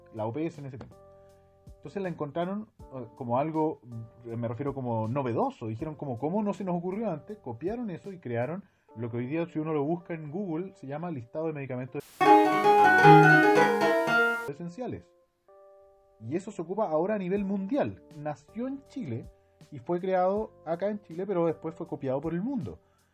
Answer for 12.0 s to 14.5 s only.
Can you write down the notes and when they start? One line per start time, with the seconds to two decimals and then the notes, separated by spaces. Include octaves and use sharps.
12.21 F#4
12.25 D#4 G#4
12.45 F#4
12.52 G#3
12.64 G#4
12.78 G#2
12.84 F#4
12.98 A#4
13.03 D#3 G#4
13.23 F#4
13.29 D#4
13.43 G#4
13.55 G#3 B4
13.61 A#4
13.81 E4 A#4
14.07 A#3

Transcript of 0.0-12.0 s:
la OPS en ese tiempo. Entonces la encontraron eh, como algo, mm, me refiero como novedoso. Dijeron como, ¿cómo no se nos ocurrió antes? Copiaron eso y crearon lo que hoy día, si uno lo busca en Google, se llama listado de medicamentos